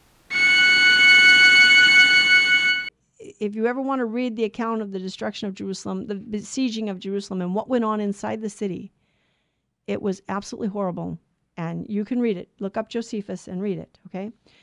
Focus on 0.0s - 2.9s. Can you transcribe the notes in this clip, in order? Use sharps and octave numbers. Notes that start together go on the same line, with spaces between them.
F#6 C#7